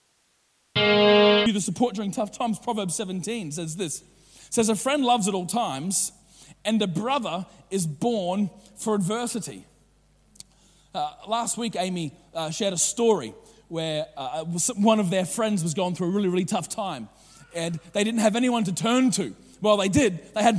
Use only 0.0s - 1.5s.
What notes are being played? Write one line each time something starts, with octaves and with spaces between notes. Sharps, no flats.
G#3 A#3